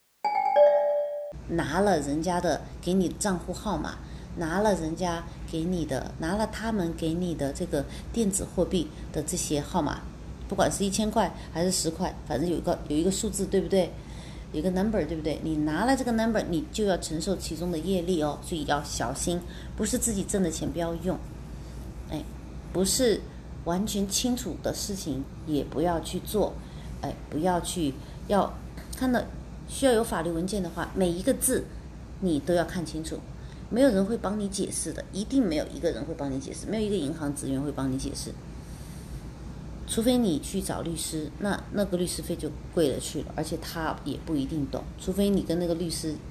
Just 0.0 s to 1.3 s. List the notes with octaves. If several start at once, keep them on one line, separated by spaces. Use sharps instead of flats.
G#5
G5
G#5
D5
E5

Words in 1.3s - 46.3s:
拿了人家的给你账户号码，拿了人家给你的，拿了他们给你的这个电子货币的这些号码，不管是一千块还是十块，反正有一个有一个数字，对不对？有一个 number，对不对？你拿了这个 number，你就要承受其中的业力哦，所以要小心，不是自己挣的钱不要用，哎，不是完全清楚的事情也不要去做，哎，不要去要看到需要有法律文件的话，每一个字你都要看清楚。没有人会帮你解释的，一定没有一个人会帮你解释，没有一个银行职员会帮你解释，除非你去找律师，那那个律师费就贵了去了，而且他也不一定懂，除非你跟那个律师